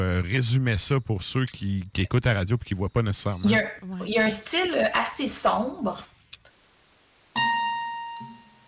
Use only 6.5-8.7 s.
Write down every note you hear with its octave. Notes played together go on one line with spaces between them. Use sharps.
A#5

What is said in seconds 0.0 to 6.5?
euh, résumer ça pour ceux qui, qui écoutent la radio et qui ne voient pas nécessairement? Il y, a, il y a un style assez sombre.